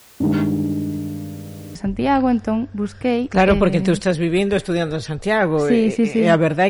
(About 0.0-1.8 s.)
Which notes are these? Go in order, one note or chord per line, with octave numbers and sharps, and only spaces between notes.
G2 D#3 G#3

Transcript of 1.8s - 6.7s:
Santiago, entón busquei... Claro, eh... porque tú estás vivindo estudiando en Santiago sí, e, sí, sí. e a verdade